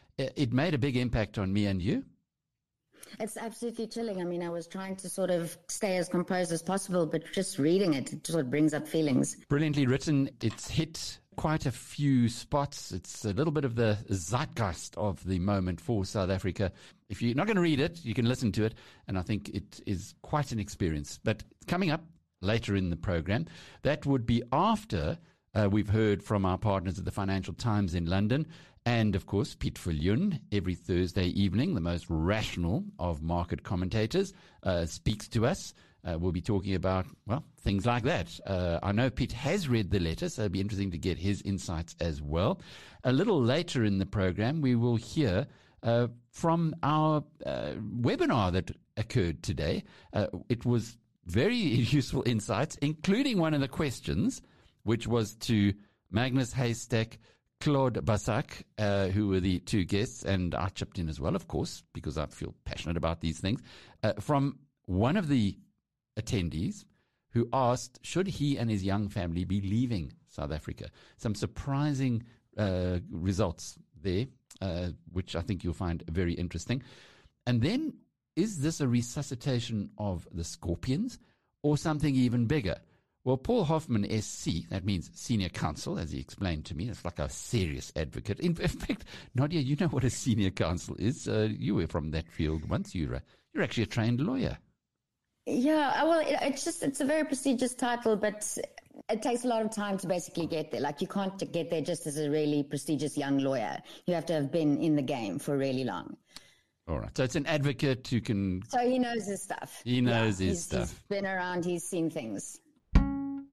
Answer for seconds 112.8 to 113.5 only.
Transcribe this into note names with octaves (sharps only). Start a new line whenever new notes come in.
C#4